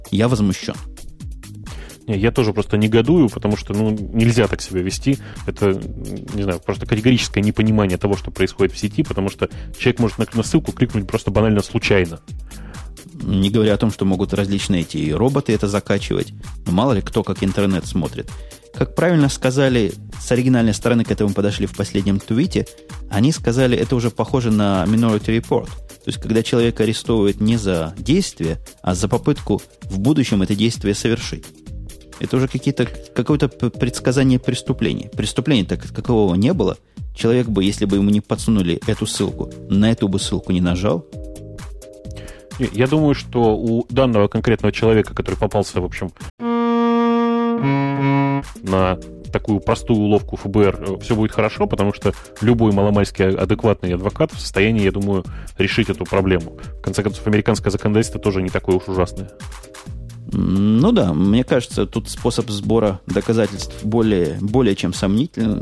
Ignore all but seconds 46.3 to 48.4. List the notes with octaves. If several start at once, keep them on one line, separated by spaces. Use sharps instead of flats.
A#3
C#3
C#3